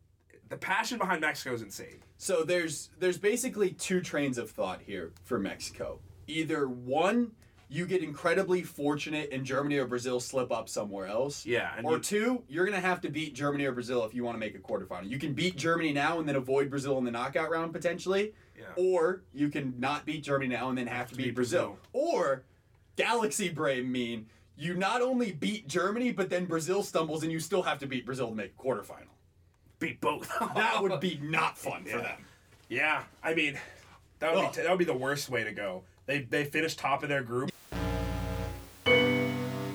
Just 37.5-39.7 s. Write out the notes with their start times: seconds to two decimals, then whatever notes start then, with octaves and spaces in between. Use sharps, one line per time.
37.72 A#1 F#2
38.86 G2 C3 B3 C#7 F#7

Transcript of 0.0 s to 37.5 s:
The passion behind Mexico is insane. So there's there's basically two trains of thought here for Mexico. Either one, you get incredibly fortunate and Germany or Brazil slip up somewhere else. Yeah, or you- two, you're gonna have to beat Germany or Brazil if you want to make a quarterfinal. You can beat Germany now and then avoid Brazil in the knockout round potentially. Yeah. Or you can not beat Germany now and then have to beat, beat Brazil. Or galaxy brain mean you not only beat Germany, but then Brazil stumbles and you still have to beat Brazil to make a quarterfinal. Beat both. That would be not fun for them. Yeah, I mean, that would Ugh. be that would be the worst way to go. They they finished top of their group.